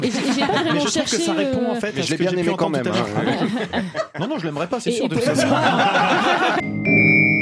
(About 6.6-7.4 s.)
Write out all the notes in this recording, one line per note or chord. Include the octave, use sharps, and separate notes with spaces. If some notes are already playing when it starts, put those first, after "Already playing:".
Already playing: A1 G#2 D#3 C7
A1 G#2 D#3 G3 D7
C#7
D7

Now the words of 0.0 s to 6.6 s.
J'ai pas vraiment mais je trouve cherché. que ça répond en euh, fait Mais à je l'ai bien aimé quand même. hein. Non, non, je l'aimerais pas, c'est sûr. de toute façon.